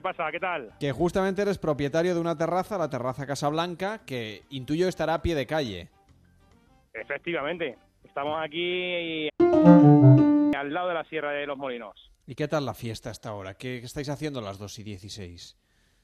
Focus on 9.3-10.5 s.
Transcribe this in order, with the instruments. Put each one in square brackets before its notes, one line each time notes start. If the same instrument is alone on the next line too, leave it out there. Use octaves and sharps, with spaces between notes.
[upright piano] F4
D#4
[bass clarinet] F3 [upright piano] D4
[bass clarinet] D3
C3
[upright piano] D4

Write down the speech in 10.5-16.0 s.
al lado de la Sierra de los Molinos. ¿Y qué tal la fiesta hasta ahora? ¿Qué, estáis haciendo a las 2 y 16?